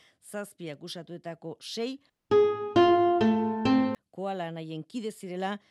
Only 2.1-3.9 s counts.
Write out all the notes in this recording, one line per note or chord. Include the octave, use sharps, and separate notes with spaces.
G#4
F4
A3
C4